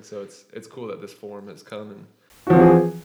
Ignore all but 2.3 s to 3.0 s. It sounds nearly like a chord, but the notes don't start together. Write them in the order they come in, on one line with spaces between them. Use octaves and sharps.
F#4 F3 C4 E3 G#4